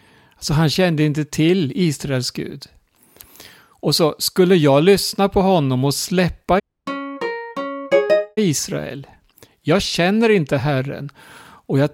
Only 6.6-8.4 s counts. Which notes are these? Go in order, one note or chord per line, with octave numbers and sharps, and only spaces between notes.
C#4
A#4
C#4
G#4 C#5
D#5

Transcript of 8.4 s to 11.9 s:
Israel? Jag känner inte Herren och jag